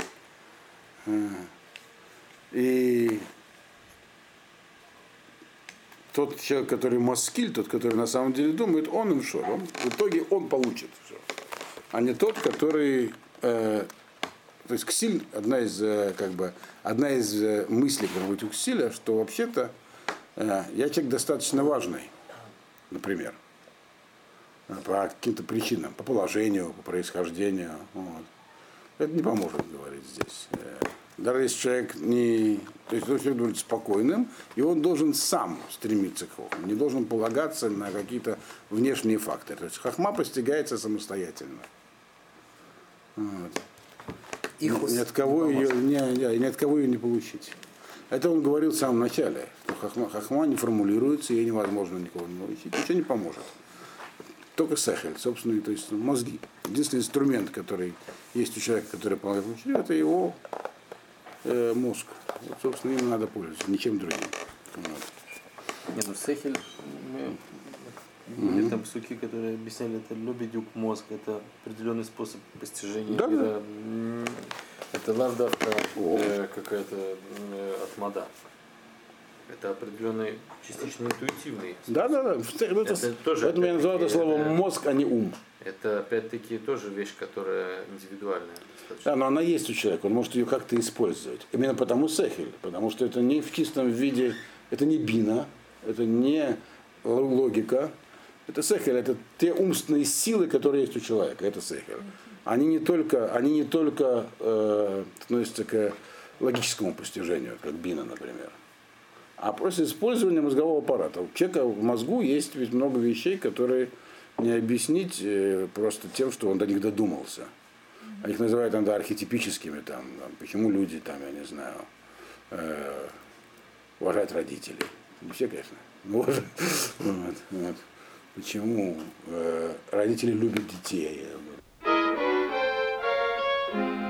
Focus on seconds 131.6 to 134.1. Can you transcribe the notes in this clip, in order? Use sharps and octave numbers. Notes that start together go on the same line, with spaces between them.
E4 G#4 A#4 D#5
C#4 D4 F#4 B4
A4 C5 G5
A#4 C#5 F5
C#5
G#3 C4 F4